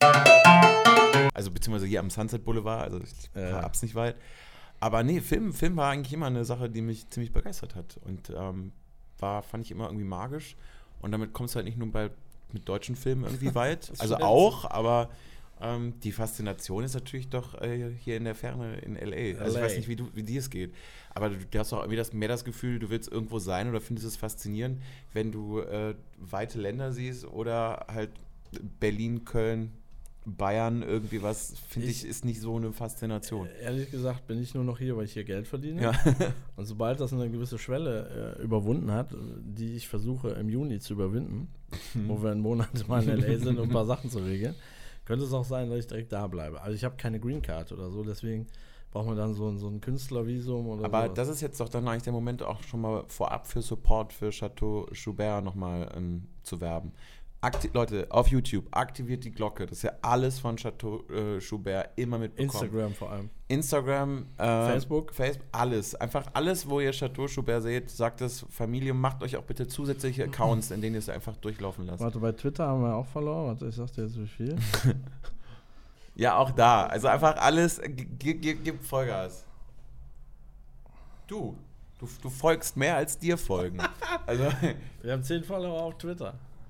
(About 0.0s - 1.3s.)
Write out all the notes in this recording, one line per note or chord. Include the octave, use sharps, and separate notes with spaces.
D3
C#3
E5
F3
A4
A#3
A4
C#3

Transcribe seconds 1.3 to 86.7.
Also beziehungsweise hier am Sunset Boulevard, also ich Ja. hab's nicht weit. Aber nee, Film, Film war eigentlich immer eine Sache, die mich ziemlich begeistert hat. Und ähm, war, fand ich immer irgendwie magisch. Und damit kommst du halt nicht nur bei, mit deutschen Filmen irgendwie weit. Also auch, aber ähm, die Faszination ist natürlich doch äh, hier in der Ferne in L.A. Also ich weiß nicht, wie, du, wie dir es geht. Aber du, du hast auch irgendwie das, mehr das Gefühl, du willst irgendwo sein oder findest es faszinierend, wenn du äh, weite Länder siehst oder halt Berlin, Köln, Bayern, irgendwie was, finde ich, Ich- ist nicht so eine Faszination. Ehrlich gesagt bin ich nur noch hier, weil ich hier Geld verdiene. Ja. Und sobald das eine gewisse Schwelle äh, überwunden hat, äh, die ich versuche im Juni zu überwinden, Hm. wo wir einen Monat mal in L.A. sind, um ein paar Sachen zu regeln, könnte es auch sein, dass ich direkt da bleibe. Also ich habe keine Green Card oder so, deswegen braucht man dann so, ein- so ein Künstlervisum oder Aber so. das ist jetzt doch dann eigentlich der Moment, auch schon mal vorab für Support für Chateau Schubert nochmal ähm, zu werben. Akti Leute, auf YouTube, aktiviert die Glocke, dass ihr alles von Chateau äh, Schubert immer mitbekommt. Instagram vor allem. Instagram, äh, Facebook? Facebook, alles. Einfach alles, wo ihr Chateau Schubert seht, sagt es Familie, macht euch auch bitte zusätzliche Accounts, in denen ihr es einfach durchlaufen lasst. Warte, bei Twitter haben wir auch verloren. Warte, ich sag dir jetzt wie viel. Ja, auch da. Also einfach alles, äh, gib, Vollgas. Du, du, du folgst mehr als dir folgen. Also, Wir haben 10 Follower auf Twitter.